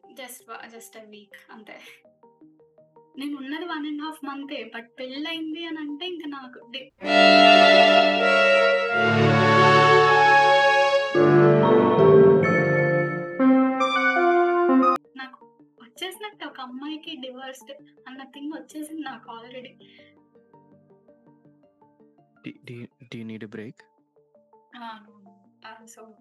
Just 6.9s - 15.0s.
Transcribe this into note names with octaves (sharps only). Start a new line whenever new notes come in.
G3 D4 F#4 A4 E5 F5
A#4 C#5 E5
A2 D3 F#4 F5
F#4 A4 C#5
C#5 G#5
G2 D3 A3 F4
B2 A#5 C#6
F#1 D#3 G4 A#4
D3 F3 E6 A6 C#7
C4
D6
F#5
F4
C4
D#6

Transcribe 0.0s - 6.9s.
Just just a week అంతే. నేనున్నది 1 ½ మంతే. But పెళ్ళయింది అనంటే ఇంక నాకు